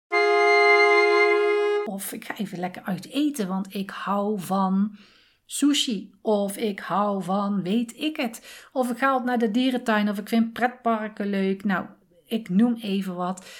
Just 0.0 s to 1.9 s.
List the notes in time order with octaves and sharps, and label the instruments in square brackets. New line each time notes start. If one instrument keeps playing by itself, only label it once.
[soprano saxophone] F4 [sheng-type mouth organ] G#4 [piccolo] C7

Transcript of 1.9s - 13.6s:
Of ik ga even lekker uit eten, want ik hou van sushi. Of ik hou van, weet ik het. Of ik ga naar de dierentuin. Of ik vind pretparken leuk. Nou, ik noem even wat.